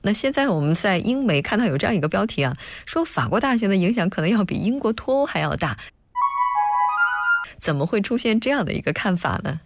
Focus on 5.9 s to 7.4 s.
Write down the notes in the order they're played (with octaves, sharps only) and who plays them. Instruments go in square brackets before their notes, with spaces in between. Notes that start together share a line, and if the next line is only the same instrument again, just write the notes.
[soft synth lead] B5
C#6
B5
G#5
B5
D#6
F6
F#6
F6